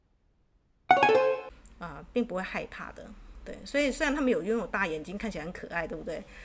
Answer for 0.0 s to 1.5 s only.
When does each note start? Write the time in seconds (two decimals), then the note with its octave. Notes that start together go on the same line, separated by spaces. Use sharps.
0.91 F#5
0.97 C#5
1.03 G#5
1.09 A4
1.15 C5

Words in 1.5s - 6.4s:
啊、并不会害怕的。对，所以虽然他们有拥有大眼睛，看起来很可爱，对不对？